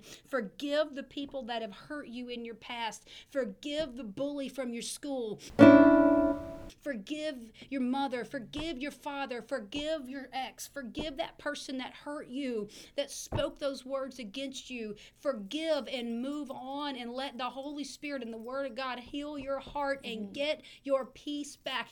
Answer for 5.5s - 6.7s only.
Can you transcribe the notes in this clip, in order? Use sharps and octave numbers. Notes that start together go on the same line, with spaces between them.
C#4 D4 E4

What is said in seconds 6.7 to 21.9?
Forgive your mother. Forgive your father. Forgive your ex. Forgive that person that hurt you, that spoke those words against you. Forgive and move on and let the Holy Spirit and the Word of God heal your heart and mm-hmm. get your peace back.